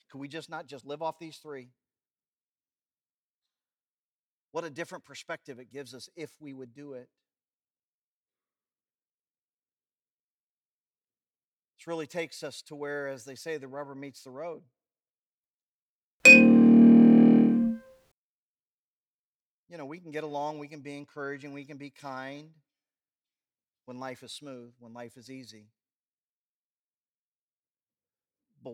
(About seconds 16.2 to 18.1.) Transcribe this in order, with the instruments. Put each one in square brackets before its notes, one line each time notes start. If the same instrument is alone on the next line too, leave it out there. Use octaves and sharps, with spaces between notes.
[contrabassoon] D#1 [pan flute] A#3 [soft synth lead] C5 [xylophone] D#7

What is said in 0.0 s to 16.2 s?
could we just not just live off these three? What a different perspective it gives us if we would do it. This really takes us to where, as they say, the rubber meets the road.